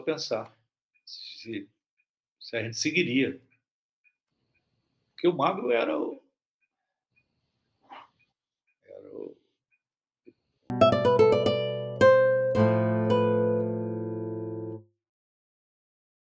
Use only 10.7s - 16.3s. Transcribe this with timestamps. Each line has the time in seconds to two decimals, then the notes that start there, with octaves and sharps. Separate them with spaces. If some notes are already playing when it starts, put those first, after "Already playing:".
Already playing: B2 G3
10.81 E5
10.92 D5
11.05 B4
11.19 A4
11.32 D5
11.46 D5
12.01 C5
12.55 A2 F3 A3 C5
13.10 B4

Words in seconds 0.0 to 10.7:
a pensar se, se a gente seguiria. Porque o Magro era o, era o, o